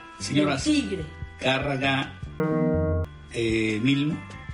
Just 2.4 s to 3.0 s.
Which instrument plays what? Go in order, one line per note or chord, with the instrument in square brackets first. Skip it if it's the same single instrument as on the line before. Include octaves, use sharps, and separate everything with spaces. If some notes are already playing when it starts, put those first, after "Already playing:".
Already playing: [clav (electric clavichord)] D#3 [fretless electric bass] F3
[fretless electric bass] B3
F2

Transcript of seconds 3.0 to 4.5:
eh, Milmo.